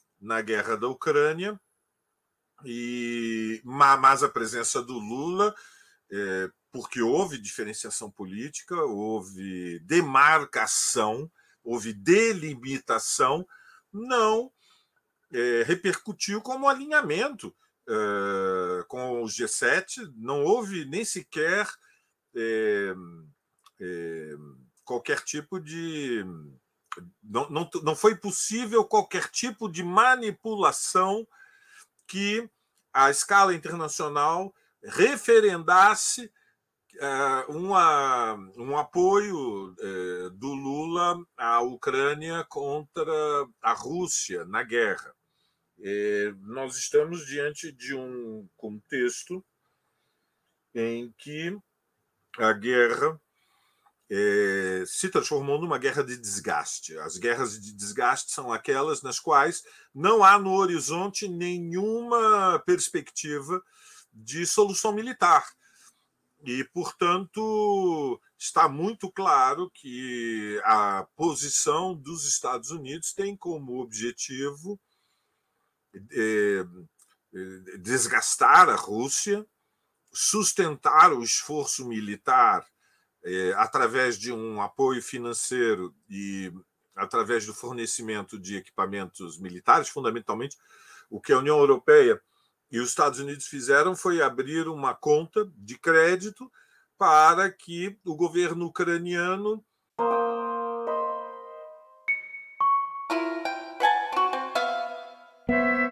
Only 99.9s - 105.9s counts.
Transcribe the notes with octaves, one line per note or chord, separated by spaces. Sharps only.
A#3 C5 D#6
G5 D#6
C5 D#5 B5
C#7
C#6
E4 F4 A#4
G5
B4 F#5 G#5 A5
C4 F#4
C4
B3 E5 F5
B3 C5 C#5 E5